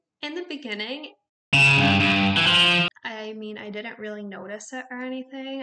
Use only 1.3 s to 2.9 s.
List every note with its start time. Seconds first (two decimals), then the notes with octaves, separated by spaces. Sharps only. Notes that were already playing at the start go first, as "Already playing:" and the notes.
1.54 C#3
1.77 G2
2.00 G2
2.37 E3
2.47 F3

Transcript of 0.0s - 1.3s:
in the beginning,